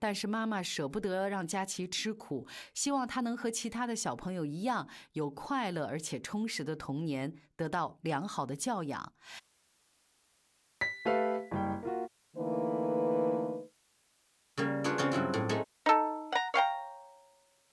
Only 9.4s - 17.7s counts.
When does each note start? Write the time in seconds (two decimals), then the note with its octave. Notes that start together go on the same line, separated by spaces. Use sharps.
10.81 B6
11.05 A3 G4 A4 B4 E5 F5
11.51 F#1 G3 G5
11.83 A#3 F4 F#4
12.37 D3 E3 A3 A#3 D#4 B4
14.57 C#3 G3 A#3
14.84 D4 F4 G#4 B4 C#5
14.98 C#3 C4 F4 C#5
15.12 G2 F#3 E4 F4
15.34 A2
15.49 G#3 A3 D#4 G#4
15.86 D#4 A4
16.32 F#5 A#5
16.54 C#5 F5 G5 A#5